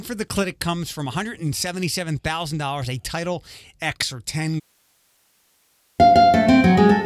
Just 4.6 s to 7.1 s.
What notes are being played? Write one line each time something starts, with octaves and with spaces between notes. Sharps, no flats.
F5
F5
A3
C4
F#3
G#3
A4